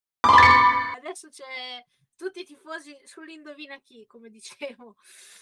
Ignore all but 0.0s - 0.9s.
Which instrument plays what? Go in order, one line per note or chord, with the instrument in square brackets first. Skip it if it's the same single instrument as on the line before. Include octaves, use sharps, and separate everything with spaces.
[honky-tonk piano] D6
C6
B5
A6
C#7